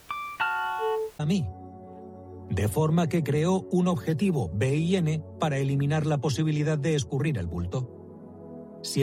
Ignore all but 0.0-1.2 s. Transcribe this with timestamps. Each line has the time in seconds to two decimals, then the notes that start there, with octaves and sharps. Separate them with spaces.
0.11 D6
0.40 F#4 A5 F6
0.80 A4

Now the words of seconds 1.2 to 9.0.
a mí. De forma que creó un objetivo B y N para eliminar la posibilidad de escurrir el bulto. Si